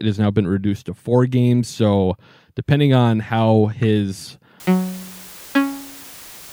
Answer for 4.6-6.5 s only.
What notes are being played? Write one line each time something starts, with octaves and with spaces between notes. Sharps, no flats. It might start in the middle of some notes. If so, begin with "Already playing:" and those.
F#3
C#4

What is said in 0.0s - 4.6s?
It has now been reduced to four games. So depending on how his